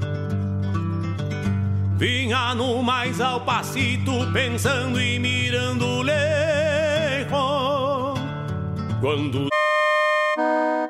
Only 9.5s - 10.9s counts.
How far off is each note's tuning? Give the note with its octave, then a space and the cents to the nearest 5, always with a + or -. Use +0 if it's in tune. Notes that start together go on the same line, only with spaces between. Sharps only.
D#5 -40 C6 +20
B3 +0 D#4 +0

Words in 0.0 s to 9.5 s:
Vinha no mais ao passito, pensando e mirando lejos. Quando